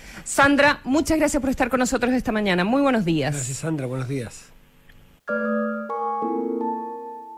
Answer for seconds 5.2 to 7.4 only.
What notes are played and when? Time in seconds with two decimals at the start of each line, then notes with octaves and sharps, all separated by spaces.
5.28 A3 B4 D5 D6 F6 G#6
5.45 D#6
5.89 A#4 G#5 C#6
6.22 A#3 C4 E4 F4 A4 A#4
6.61 A5